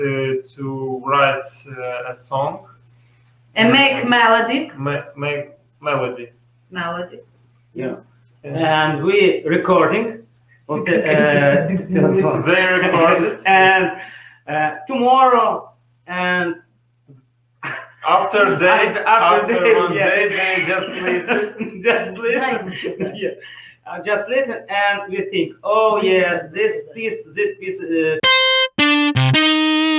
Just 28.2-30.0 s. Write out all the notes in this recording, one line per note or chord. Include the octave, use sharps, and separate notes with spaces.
C5
D4
C3
D#4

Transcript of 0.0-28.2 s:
uh, to write uh, a song, And make melody. ma- make melody. Melody. Yeah. And we recording. Okay. Uh, they recorded. and uh, tomorrow and after day after, after, day, one yeah. day they just listen just listen yeah uh, just listen and we think oh yeah this piece this piece uh,